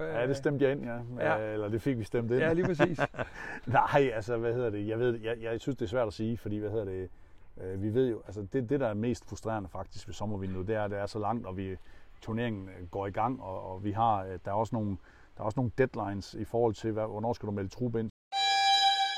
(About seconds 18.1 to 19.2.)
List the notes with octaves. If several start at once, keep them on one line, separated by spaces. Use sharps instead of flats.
G5 G#6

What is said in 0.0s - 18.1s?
Øh, ja, det stemte jeg ind, ja. Ja. Eller det fik vi stemt ind. Ja, lige præcis. Nej, altså, hvad hedder det? Jeg, ved, jeg, jeg synes, det er svært at sige, fordi, hvad hedder det? Øh, vi ved jo, altså det, det, der er mest frustrerende faktisk ved sommervinduet, det er, at det er så langt, og vi, turneringen øh, går i gang, og, og vi har, øh, der er også nogle, der er også nogle deadlines i forhold til, hvad, hvornår skal du melde trup ind